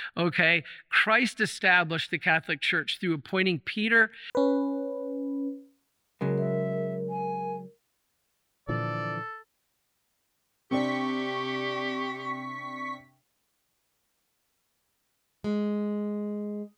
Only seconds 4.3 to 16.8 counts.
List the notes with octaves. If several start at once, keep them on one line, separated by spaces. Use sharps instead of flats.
C#4 B4
C#3 F#3 G#3 A#4
A#4 E5
G#5
A#2 D3 E3 F3 A4 D5
C3 C4 D4 G4 C#6 B6
G#3